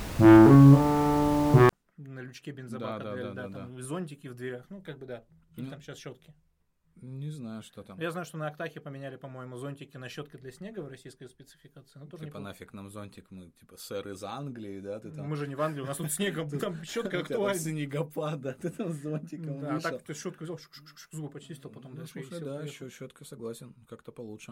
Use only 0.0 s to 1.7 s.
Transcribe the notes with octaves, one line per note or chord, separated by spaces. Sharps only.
A2
C#3
D3
B2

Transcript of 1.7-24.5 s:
на лючке бензобака, Да, да, для да, льда, да, там, да. зонтики в дверях, ну, как бы да. Или Ну, там сейчас щетки. Не знаю, что там. Я знаю, что на Актахе поменяли, по-моему, зонтики на щетки для снега в российской спецификации. Ну, тоже Типа нафиг нам зонтик, мы типа сэр из Англии, да, ты там... Мы же не в Англии, у нас тут снегом, там щетка актуальна. снегопад, да, ты там с зонтиком Да, так ты щетку взял, зубы почистил, потом Ну, дальше да, еще щетка, согласен, как-то получше.